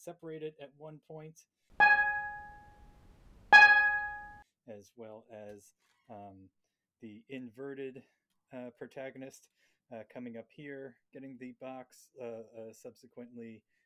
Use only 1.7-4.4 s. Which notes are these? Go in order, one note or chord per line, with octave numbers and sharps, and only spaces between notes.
G#5
G#5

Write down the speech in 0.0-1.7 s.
separated at one point